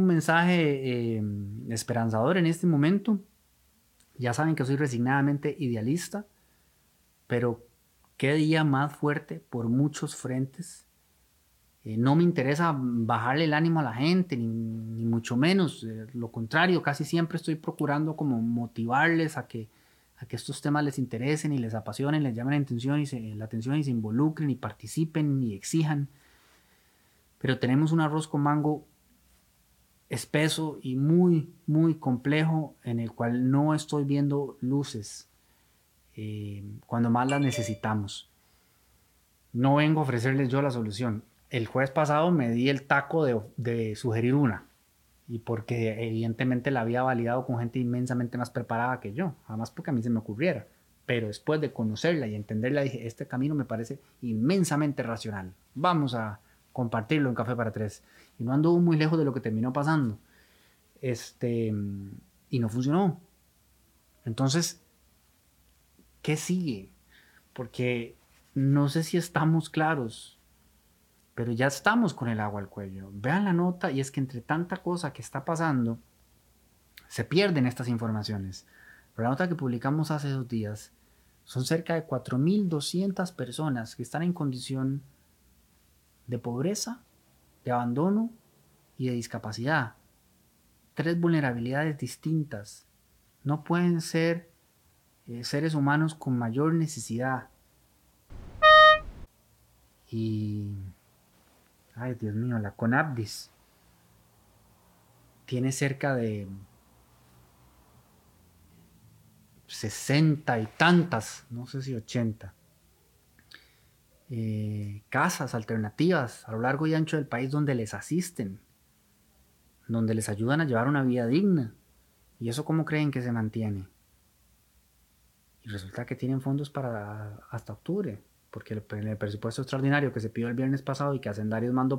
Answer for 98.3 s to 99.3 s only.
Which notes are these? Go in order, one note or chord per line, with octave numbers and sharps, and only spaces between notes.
D#5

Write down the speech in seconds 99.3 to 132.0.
Y ay Dios mío, la Conabdis tiene cerca de 60 y tantas, no sé si 80, eh, casas alternativas a lo largo y ancho del país donde les asisten, donde les ayudan a llevar una vida digna. ¿Y eso cómo creen que se mantiene? Y resulta que tienen fondos para hasta octubre porque en el presupuesto extraordinario que se pidió el viernes pasado y que Hacendarios mandó